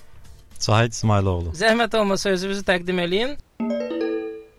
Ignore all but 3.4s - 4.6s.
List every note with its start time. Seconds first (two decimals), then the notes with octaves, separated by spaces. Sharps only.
3.60 A#3
3.70 D5
3.80 B4
3.91 E4
4.01 A4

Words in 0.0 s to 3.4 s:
Cahid İsmailoğlu. Zəhmət olmasa özünüzü təqdim eləyin.